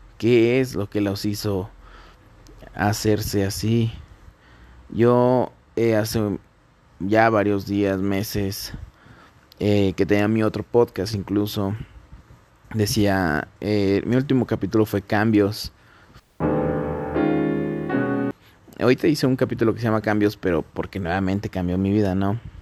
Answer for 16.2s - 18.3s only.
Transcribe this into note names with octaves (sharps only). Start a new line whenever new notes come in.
E1 D#2 D3
D#3 G#3 C#4 F4
B2 G#3 C#4 F#4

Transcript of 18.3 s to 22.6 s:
Ahorita hice un capítulo que se llama Cambios, pero porque nuevamente cambió mi vida, ¿no?